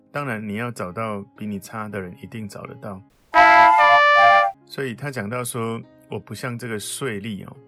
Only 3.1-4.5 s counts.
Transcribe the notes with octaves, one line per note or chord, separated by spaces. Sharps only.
E4 F5 A5 B5
D5
F5 G5